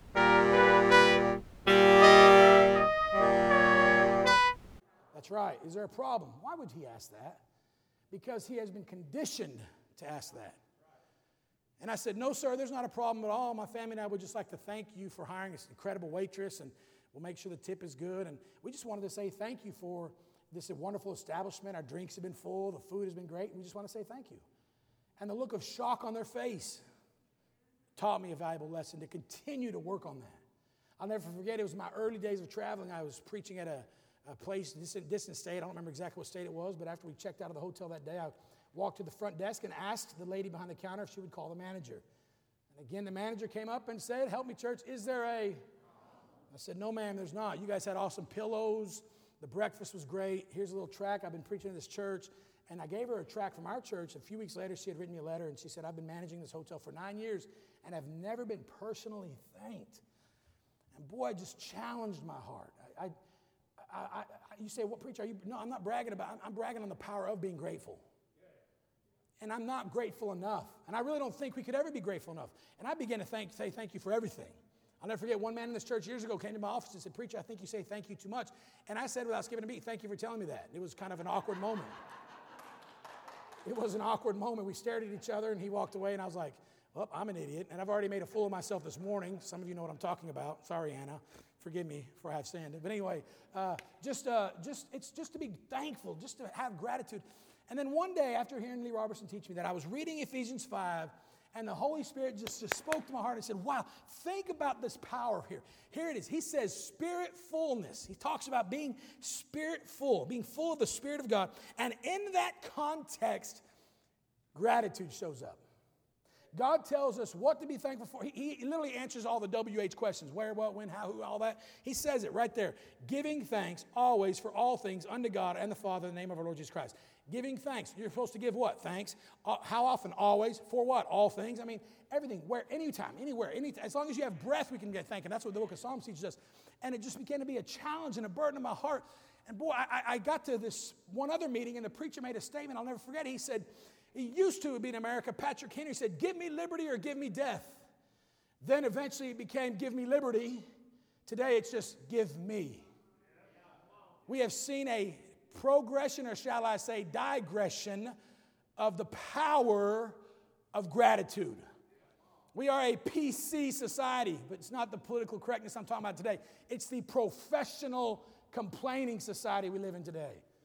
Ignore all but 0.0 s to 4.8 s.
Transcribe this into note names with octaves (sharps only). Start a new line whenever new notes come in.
A#2 G3 A#4
B4
B4
A#2 G3
D#5
E5
D#5
A#2 G3
C#5
B4